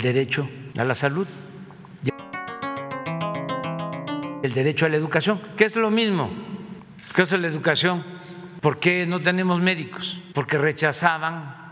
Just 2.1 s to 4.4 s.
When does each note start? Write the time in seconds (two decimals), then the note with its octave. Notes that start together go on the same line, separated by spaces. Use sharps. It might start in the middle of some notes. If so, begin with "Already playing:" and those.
Already playing: A#3 C#4
2.19 G3
2.33 F#4
2.48 A#3
2.62 C#4
2.77 C#3
2.91 C4
3.06 E3
3.21 G#3
3.34 C#3
3.49 C4
3.64 E3
3.79 G#3
3.93 C#3
4.07 D4
4.23 F3